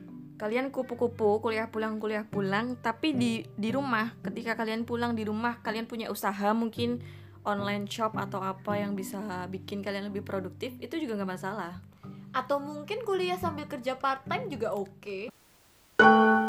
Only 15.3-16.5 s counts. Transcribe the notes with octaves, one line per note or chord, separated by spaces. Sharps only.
A3 G5 C#6 F#6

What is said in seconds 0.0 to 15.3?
kalian kupu-kupu kuliah pulang kuliah pulang tapi di di rumah. Ketika kalian pulang di rumah kalian punya usaha mungkin online shop atau apa yang bisa bikin kalian lebih produktif itu juga nggak masalah. Atau mungkin kuliah sambil kerja part time juga oke.